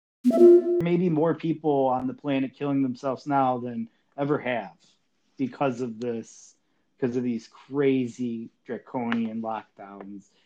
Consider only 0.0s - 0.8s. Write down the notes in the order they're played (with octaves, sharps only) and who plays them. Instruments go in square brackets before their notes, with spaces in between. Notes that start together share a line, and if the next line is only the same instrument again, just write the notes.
[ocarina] B3
E5
F4